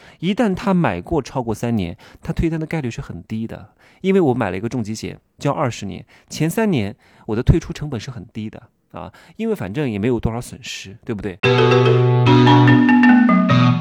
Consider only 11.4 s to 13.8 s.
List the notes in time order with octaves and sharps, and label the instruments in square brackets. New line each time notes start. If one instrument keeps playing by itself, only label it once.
[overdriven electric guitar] B2 [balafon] G4 B4
[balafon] F#4 A4
G4 B4
F#4 A4
[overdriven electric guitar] B2 [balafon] D4 F#4
[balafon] B3 D4
B3 D4
B3
B3
A3
F#3
[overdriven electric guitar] B2 [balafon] E3